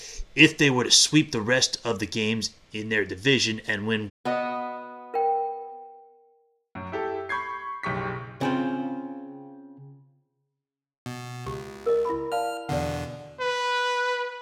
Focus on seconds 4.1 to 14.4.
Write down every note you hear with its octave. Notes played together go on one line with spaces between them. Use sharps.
B3 F#4 D#5
A#4 G5
F#2
E4 G4 A4
B5 C#6 G6 G#6 C7
F#1 B1 G4 C#6 B6
C#3 C4 F4
B2
C#2 G4
A#4 D#5
E4 B5
D5 F5 A5 F6
E2 B2 D3 D5 F#5
B4